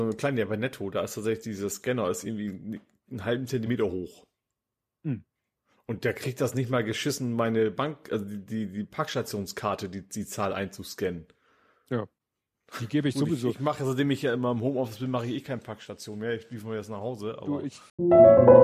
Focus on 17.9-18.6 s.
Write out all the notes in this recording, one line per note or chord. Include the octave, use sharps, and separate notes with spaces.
F3
E5
A#2
C#5
B2 C5
B4